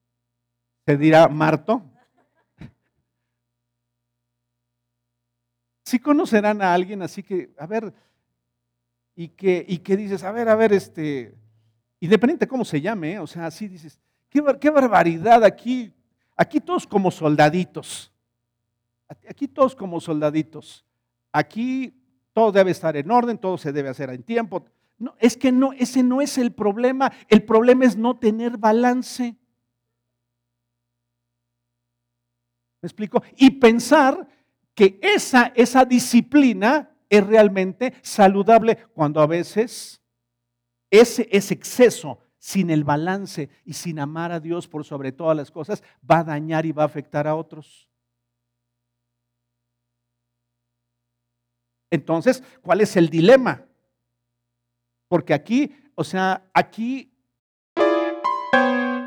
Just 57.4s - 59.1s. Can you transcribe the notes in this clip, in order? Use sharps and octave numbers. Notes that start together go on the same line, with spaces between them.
E4 F4 G#4 D5
B5 C6
B3 C5 C#5 G5 G6 G#6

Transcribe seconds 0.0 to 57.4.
Se dirá Marto. ¿Sí conocerán a alguien así que, a ver, y que, y que dices, a ver, a ver, este, independiente de cómo se llame, o sea, así dices, qué, qué barbaridad aquí, aquí todos como soldaditos, aquí todos como soldaditos, aquí todo debe estar en orden, todo se debe hacer en tiempo. No, es que no, ese no es el problema. El problema es no tener balance. ¿Me explico? Y pensar que esa, esa disciplina es realmente saludable cuando a veces ese, ese exceso sin el balance y sin amar a Dios por sobre todas las cosas va a dañar y va a afectar a otros. Entonces, ¿cuál es el dilema? Porque aquí, o sea, aquí,